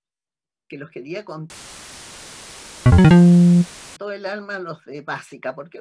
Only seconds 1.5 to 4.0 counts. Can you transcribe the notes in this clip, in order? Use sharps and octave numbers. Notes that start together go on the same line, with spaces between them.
B2
F2
F#3
D#3
F3